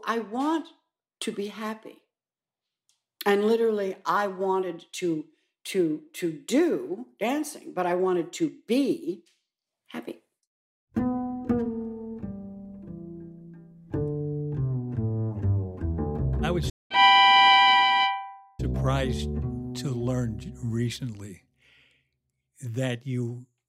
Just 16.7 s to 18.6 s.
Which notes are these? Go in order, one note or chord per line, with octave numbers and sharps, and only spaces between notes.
G5 B5